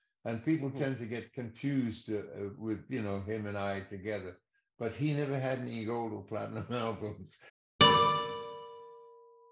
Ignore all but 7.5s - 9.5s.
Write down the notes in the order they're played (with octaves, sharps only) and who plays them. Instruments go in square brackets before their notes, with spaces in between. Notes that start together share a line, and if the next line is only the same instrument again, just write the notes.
[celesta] A#4 B5 [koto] D5